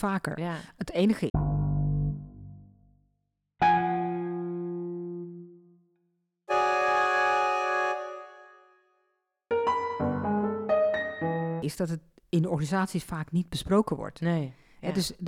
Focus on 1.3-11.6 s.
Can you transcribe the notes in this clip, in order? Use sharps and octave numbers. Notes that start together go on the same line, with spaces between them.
G1
F3 F#5 G#5
F#4 G#4 C#5 D5 G#5
A#4
B5
G1
G#3
A4
D#5
A#6
E3